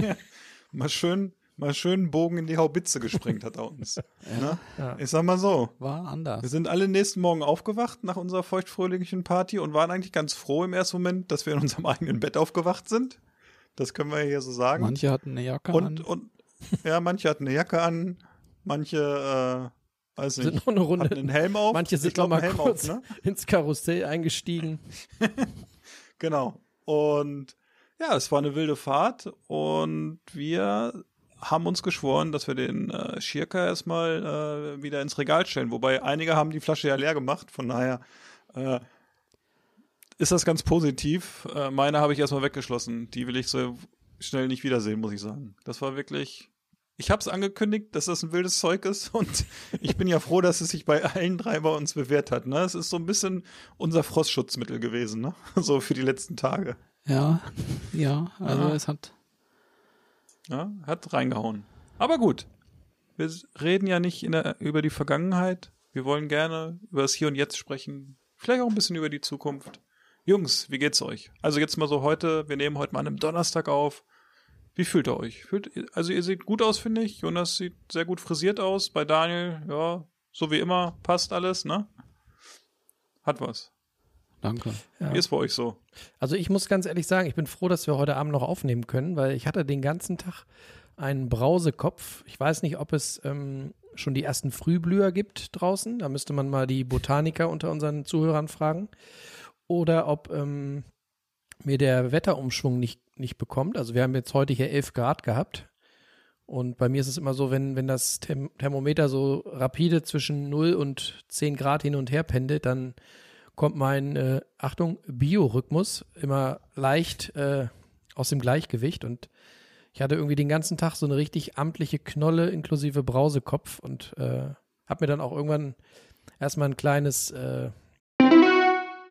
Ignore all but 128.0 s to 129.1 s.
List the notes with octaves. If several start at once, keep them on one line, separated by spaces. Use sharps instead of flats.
C4
E4
F#4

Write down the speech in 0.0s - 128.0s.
Mal schön, mal schön einen Bogen in die Haubitze gesprengt hat er uns. ne? Ja. Ich sag mal so. War Wir anders. sind alle nächsten Morgen aufgewacht nach unserer feuchtfröhlichen Party und waren eigentlich ganz froh im ersten Moment, dass wir in unserem eigenen Bett aufgewacht sind. Das können wir hier so sagen. Manche hatten eine Jacke und, an. und ja, manche hatten eine Jacke an, manche, äh, weiß Sind nicht, noch eine Runde. hatten einen Helm auf. Manche sind glaub, noch mal kurz auf, ne? ins Karussell eingestiegen. Genau. Und ja, es war eine wilde Fahrt und wir haben uns geschworen, dass wir den äh, Schirker erstmal äh, wieder ins Regal stellen. Wobei einige haben die Flasche ja leer gemacht, von daher äh, ist das ganz positiv. Äh, meine habe ich erstmal weggeschlossen. Die will ich so schnell nicht wiedersehen, muss ich sagen. Das war wirklich. Ich habe es angekündigt, dass das ein wildes Zeug ist und ich bin ja froh, dass es sich bei allen drei bei uns bewährt hat. Ne? Es ist so ein bisschen unser Frostschutzmittel gewesen, ne? so für die letzten Tage. ja, ja, also Aha. es hat Ja, hat reingehauen. Aber gut. Wir reden ja nicht der, über die Vergangenheit. Wir wollen gerne über das Hier und Jetzt sprechen. Vielleicht auch ein bisschen über die Zukunft. Jungs, wie geht's euch? Also jetzt mal so heute, wir nehmen heute mal an einem Donnerstag auf. Wie fühlt ihr euch? Fühlt, also ihr seht gut aus, finde ich. Jonas sieht sehr gut frisiert aus. Bei Daniel, ja, so wie immer, passt alles, ne? Hat was. Danke. Ja. Wie ist bei euch so? Also ich muss ganz ehrlich sagen, ich bin froh, dass wir heute Abend noch aufnehmen können, weil ich hatte den ganzen Tag einen Brausekopf. Ich weiß nicht, ob es ähm, schon die ersten Frühblüher gibt draußen. Da müsste man mal die Botaniker unter unseren Zuhörern fragen. Oder ob ähm, mir der Wetterumschwung nicht, nicht bekommt. Also wir haben jetzt heute hier 11 Grad gehabt. Und bei mir ist es immer so, wenn, wenn das Therm Thermometer so rapide zwischen 0 und 10 Grad hin und her pendelt, dann kommt mein, äh, Achtung, Biorhythmus immer leicht äh, aus dem Gleichgewicht. Und ich hatte irgendwie den ganzen Tag so eine richtig amtliche Knolle inklusive Brausekopf und äh, habe mir dann auch irgendwann erstmal ein kleines äh,